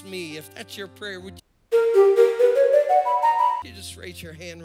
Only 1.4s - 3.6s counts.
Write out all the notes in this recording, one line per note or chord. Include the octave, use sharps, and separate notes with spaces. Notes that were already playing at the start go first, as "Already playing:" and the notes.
A#4
G4
A#4
B4
C#5
D5
F#5
B5
A#5
B5